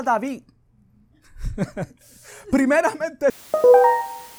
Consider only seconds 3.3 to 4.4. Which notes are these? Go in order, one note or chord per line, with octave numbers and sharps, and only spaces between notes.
D#5
B4
G5
A#5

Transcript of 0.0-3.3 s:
David. Primeramente